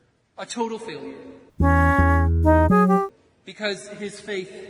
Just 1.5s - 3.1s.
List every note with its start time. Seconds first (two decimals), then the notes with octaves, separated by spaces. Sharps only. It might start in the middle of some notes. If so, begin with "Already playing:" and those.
1.60 E2 C#4
1.98 E2
2.44 D#4
2.70 F#3 G#4
2.88 G4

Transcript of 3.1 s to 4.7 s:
because his faith,